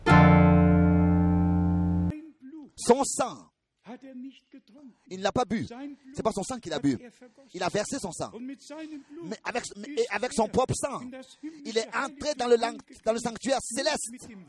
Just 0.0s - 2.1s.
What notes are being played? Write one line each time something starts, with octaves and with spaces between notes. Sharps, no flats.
F2 D3 F4 A4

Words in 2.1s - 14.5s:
Son sang, er il ne l'a pas bu. C'est pas son sang qu'il a bu. er. Il a versé son sang. Mais avec, mais- son er propre sang, il est entré dans le, dans sanctuaire céleste.